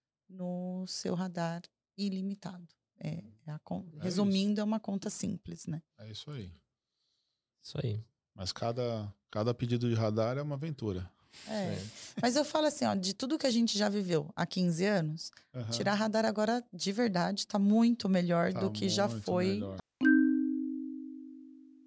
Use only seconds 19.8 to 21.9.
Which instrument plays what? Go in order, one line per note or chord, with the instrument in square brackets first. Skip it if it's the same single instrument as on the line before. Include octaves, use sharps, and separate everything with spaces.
[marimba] C4 D#4 G6